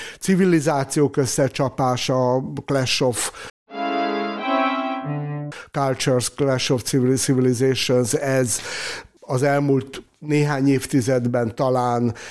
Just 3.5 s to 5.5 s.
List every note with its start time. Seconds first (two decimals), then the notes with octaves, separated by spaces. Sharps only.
3.72 G#3 A3 C#4 E4 F5
4.40 C4 C#4 E4 C5 E5 G5
5.02 D3